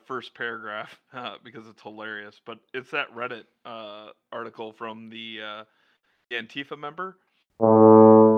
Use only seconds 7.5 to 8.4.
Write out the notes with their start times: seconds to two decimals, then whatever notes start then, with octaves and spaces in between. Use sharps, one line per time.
7.62 A2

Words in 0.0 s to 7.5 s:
first paragraph uh, because it's hilarious. But it's that Reddit uh, article from the, uh, the Antifa member.